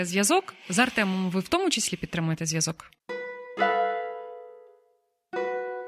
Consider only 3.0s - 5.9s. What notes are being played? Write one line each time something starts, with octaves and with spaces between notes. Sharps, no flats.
B4
G#4 A4 B4 F5
F#4 B4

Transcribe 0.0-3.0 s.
зв'язок. З Артемом ви в тому числі підтримуєте зв'язок?